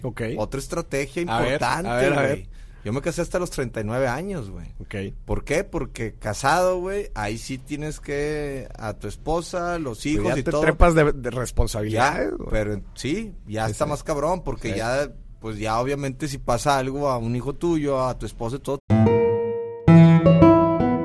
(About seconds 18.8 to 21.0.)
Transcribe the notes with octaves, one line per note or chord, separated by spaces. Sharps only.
A2
A#4
E3
C#5
E4
B3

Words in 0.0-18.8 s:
Ok. Otra estrategia importante, güey. Yo me casé hasta los 39 años, güey. Ok. ¿Por qué? Porque casado, güey, ahí sí tienes que a tu esposa, los pues hijos ya y te todo. trepas de, de responsabilidades. pero sí, ya está más cabrón porque ya pues ya obviamente si pasa algo a un hijo tuyo, a tu esposo y todo,